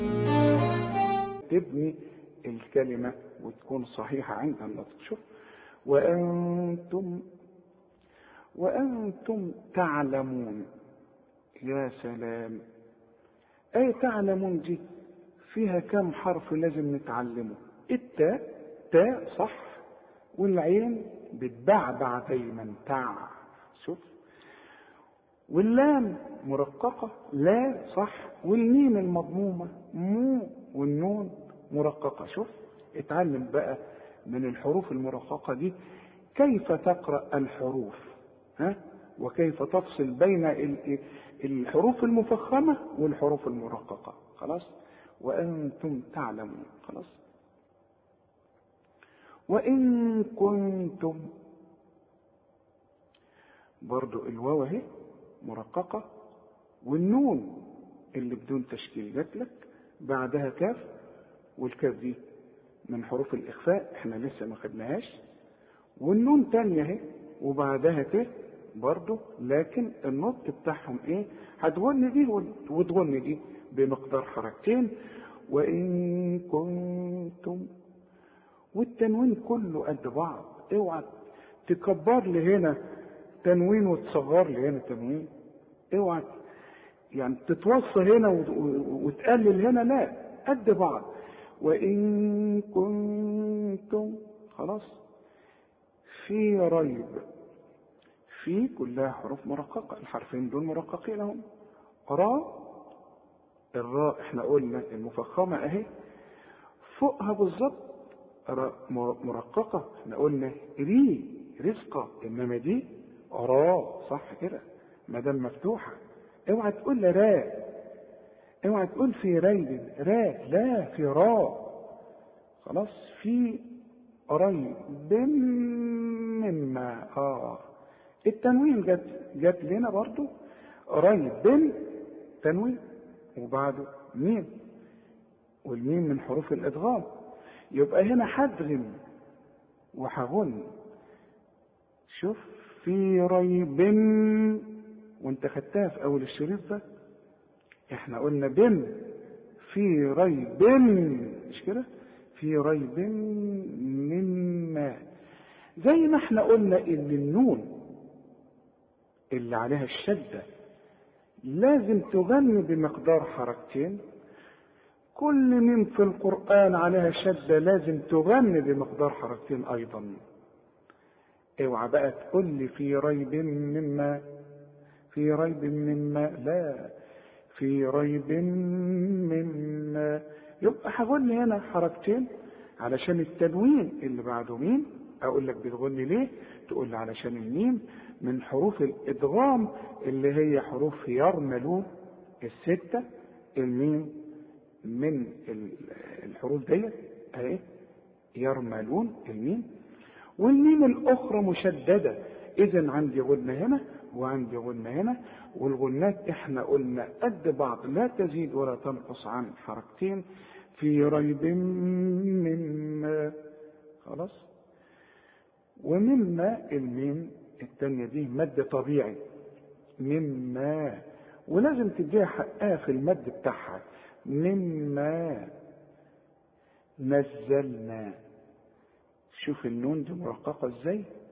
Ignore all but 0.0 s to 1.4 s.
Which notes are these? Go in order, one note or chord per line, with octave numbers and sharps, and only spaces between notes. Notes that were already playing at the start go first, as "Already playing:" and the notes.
Already playing: A#1 A#2 G#3
D4
F4
G4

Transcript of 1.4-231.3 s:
تبني الكلمة وتكون صحيحة عند النطق. شوف. وأنتم وأنتم تعلمون. يا سلام. أي تعلمون دي؟ فيها كم حرف لازم نتعلمه؟ التاء تاء صح والعين بتبعبع دايما تع شوف. واللام مرققة لا صح. والميم المضمومة مو والنون مرققة. شوف اتعلم بقى من الحروف المرققة دي. كيف تقرأ الحروف؟ ها؟ وكيف تفصل بين الحروف المفخمة والحروف المرققة؟ خلاص؟ وأنتم تعلمون. خلاص؟ وإن كنتم برضو الواو أهي. مرققة والنون اللي بدون تشكيل جات لك بعدها كاف والكاف دي من حروف الإخفاء إحنا لسه ما خدناهاش والنون تانية أهي وبعدها ت برضه لكن النطق بتاعهم إيه؟ هتغن دي وتغن دي بمقدار حركتين وإن كنتم والتنوين كله قد بعض اوعى تكبر لي هنا تنوين وتصغر لي هنا تنوين. اوعى. يعني تتوصى هنا وتقلل هنا لا قد بعض. وإن كنتم خلاص. في ريب. في كلها حروف مرققة. الحرفين دول مرققين اهم راء الراء إحنا قلنا المفخمة أهي. فوقها بالظبط مرققة. إحنا قلنا ري رزقة. إنما دي راء صح كده؟ ما دام مفتوحة. اوعى تقول راء. اوعى تقول في ريب راء. لا في راء. خلاص في ريب مما آه. التنوين جت جت لنا برضو. ريب تنوين. وبعده ميم. والميم من حروف الإدغام. يبقى هنا حدغم وحغن. شوف في ريب. وانت خدتها في أول الشريط ده إحنا قلنا بن في ريب مش كده؟ في ريب مما. زي ما إحنا قلنا إن النون اللي عليها الشدة لازم تغني بمقدار حركتين. كل ميم في القرآن عليها شدة لازم تغني بمقدار حركتين أيضا. اوعى بقى تقول لي في ريب مما. في ريب مما لا في ريب مما. يبقى لي هنا حركتين علشان التنوين اللي بعده مين؟ أقول لك بتغني ليه؟ تقول لي علشان الميم من حروف الإدغام اللي هي حروف يرملون الستة. الميم من الحروف ديت أهي يرملون الميم. والميم الأخرى مشددة. اذا عندي غنه هنا. وعندي غنة هنا والغنات إحنا قلنا قد بعض لا تزيد ولا تنقص عن حركتين في ريب مما خلاص؟ ومما الميم التانية دي مد طبيعي مما ولازم تديها حقها في المد بتاعها مما نزلنا. شوف النون دي مرققة إزاي؟